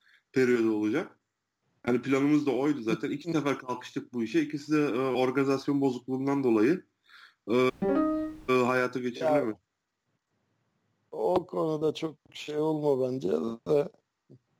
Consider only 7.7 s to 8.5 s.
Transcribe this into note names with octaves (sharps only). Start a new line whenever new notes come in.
G3
C#4
D#4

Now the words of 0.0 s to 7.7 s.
periyodu olacak. Hani planımız da oydu zaten. İki sefer kalkıştık bu işe. İkisi de e, organizasyon bozukluğundan dolayı e,